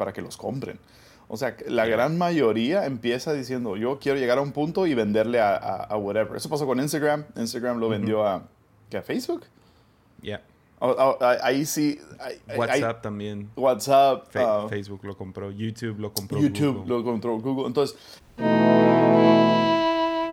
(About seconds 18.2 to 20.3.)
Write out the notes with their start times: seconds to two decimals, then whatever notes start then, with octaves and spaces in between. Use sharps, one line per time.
18.40 B2 E3 A3 D#4
19.16 E4